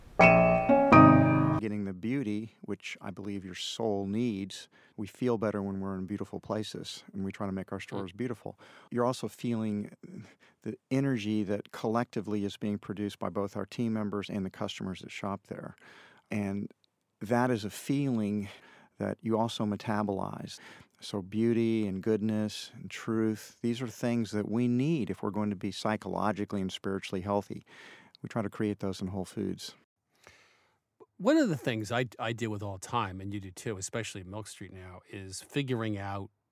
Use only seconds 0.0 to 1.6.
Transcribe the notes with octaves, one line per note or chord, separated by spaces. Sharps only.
A#1 C#7 D#7 E7
C#4
G#1 C3 D#4 D#6 D7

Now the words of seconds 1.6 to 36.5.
getting the beauty which I believe your soul needs. We feel better when we're in beautiful places, and we try to make our stores beautiful. You're also feeling the energy that collectively is being produced by both our team members and the customers that shop there, and that is a feeling that you also metabolize. So, beauty and goodness and truth, these are things that we need if we're going to be psychologically and spiritually healthy. We try to create those in Whole Foods. One of the things I, I deal with all the time, and you do too, especially at Milk Street now, is figuring out